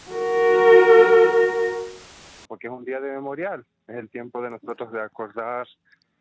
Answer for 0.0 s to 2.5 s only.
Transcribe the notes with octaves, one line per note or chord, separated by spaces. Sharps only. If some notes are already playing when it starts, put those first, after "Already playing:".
F#4 A#4